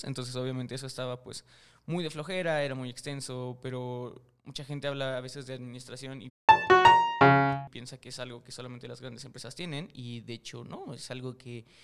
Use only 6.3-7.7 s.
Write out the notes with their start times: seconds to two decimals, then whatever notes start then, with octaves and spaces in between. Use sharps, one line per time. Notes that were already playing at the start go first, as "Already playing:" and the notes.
6.49 A5
6.70 F#4
6.85 A#5
7.21 C#3